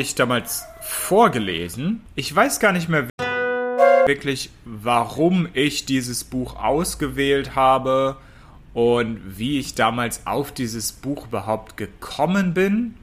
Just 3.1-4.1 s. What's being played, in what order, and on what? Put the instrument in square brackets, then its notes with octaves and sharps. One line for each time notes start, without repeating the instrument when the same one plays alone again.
[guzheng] B3 B4
[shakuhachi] C5 [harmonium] C#5 [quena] F5